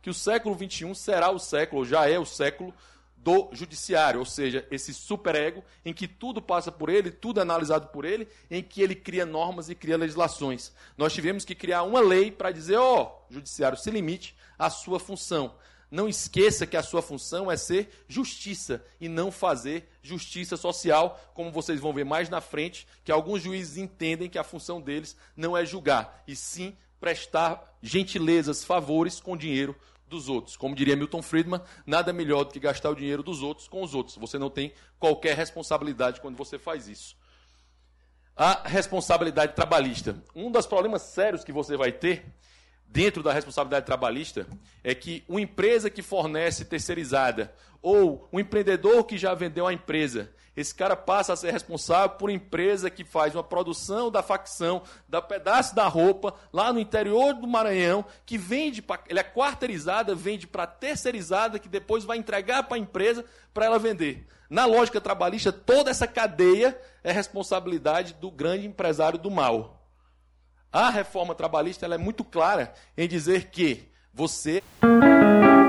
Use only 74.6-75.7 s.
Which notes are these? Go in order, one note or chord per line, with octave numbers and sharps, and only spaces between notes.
A#3
C#4 E4
G#3
C#4 E4 G4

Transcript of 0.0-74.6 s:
que o século XXI será o século, ou já é o século, do judiciário, ou seja, esse superego em que tudo passa por ele, tudo é analisado por ele, em que ele cria normas e cria legislações. Nós tivemos que criar uma lei para dizer, ó, oh, judiciário, se limite à sua função. Não esqueça que a sua função é ser justiça e não fazer justiça social, como vocês vão ver mais na frente, que alguns juízes entendem que a função deles não é julgar, e sim prestar gentilezas, favores com dinheiro dos outros. Como diria Milton Friedman, nada melhor do que gastar o dinheiro dos outros com os outros. Você não tem qualquer responsabilidade quando você faz isso. A responsabilidade trabalhista. Um dos problemas sérios que você vai ter dentro da responsabilidade trabalhista é que uma empresa que fornece terceirizada ou um empreendedor que já vendeu a empresa, esse cara passa a ser responsável por empresa que faz uma produção da facção, da pedaço da roupa lá no interior do Maranhão, que vende, pra, ele é quarteirizada, vende para terceirizada, que depois vai entregar para a empresa para ela vender. Na lógica trabalhista, toda essa cadeia é responsabilidade do grande empresário do mal. A reforma trabalhista é muito clara em dizer que você